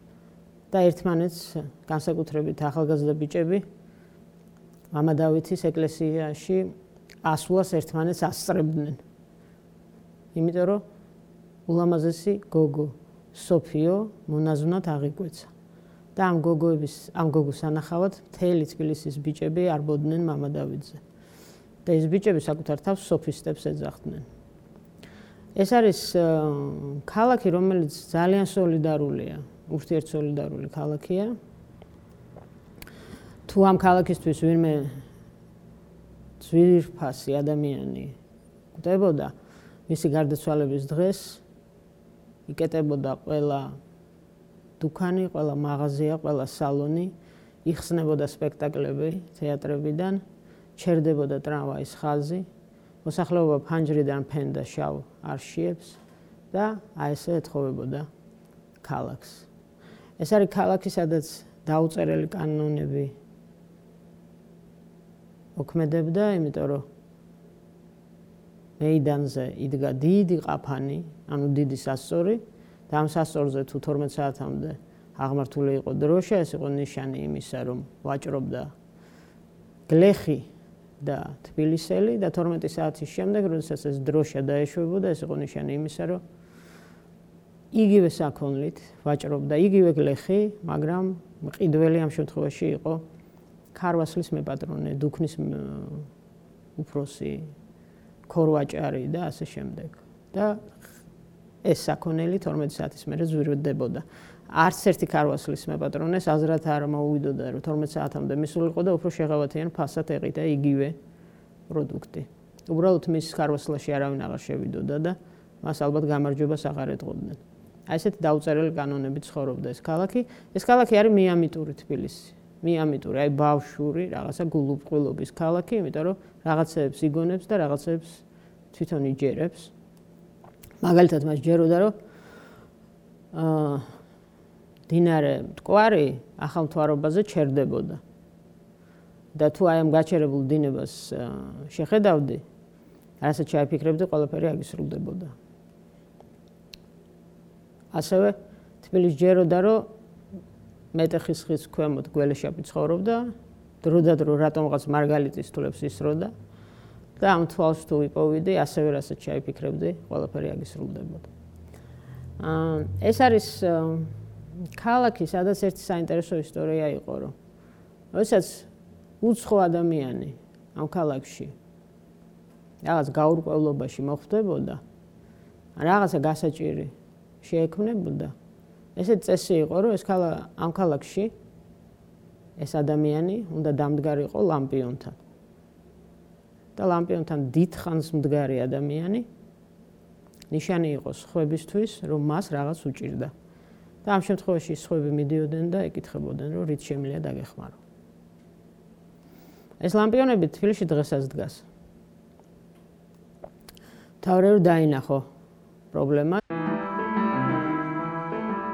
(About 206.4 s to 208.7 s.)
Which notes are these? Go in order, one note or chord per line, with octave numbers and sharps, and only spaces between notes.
E3 D#4
G3
E4
A3
G3
C3
D#3
D#3
E3
A3 E4
G3